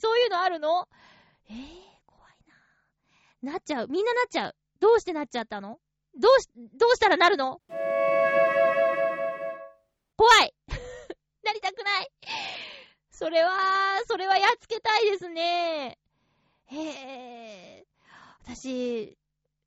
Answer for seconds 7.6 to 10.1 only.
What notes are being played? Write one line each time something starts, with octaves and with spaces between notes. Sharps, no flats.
C#5 E5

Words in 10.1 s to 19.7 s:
怖いなりたくないそれは、それはやっつけたいですね。へえ。私、